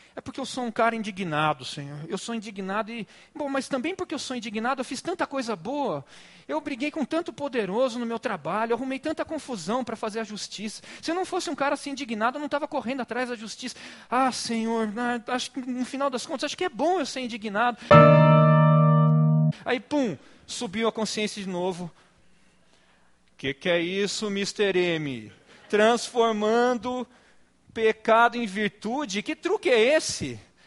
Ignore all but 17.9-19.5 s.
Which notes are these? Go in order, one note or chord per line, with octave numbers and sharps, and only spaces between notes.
D#3 A#3 D5 D6 E6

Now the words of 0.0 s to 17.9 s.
É porque eu sou um cara indignado, Senhor. Eu sou indignado e. Bom, mas também porque eu sou indignado, eu fiz tanta coisa boa. Eu briguei com tanto poderoso no meu trabalho, eu arrumei tanta confusão para fazer a justiça. Se eu não fosse um cara assim indignado, eu não estava correndo atrás da justiça. Ah, Senhor, acho que no final das contas, acho que é bom eu ser indignado.